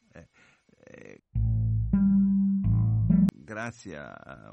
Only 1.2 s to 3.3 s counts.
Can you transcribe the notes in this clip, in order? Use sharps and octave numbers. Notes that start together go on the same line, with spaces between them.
A1
G3
A1
F3 G3 A3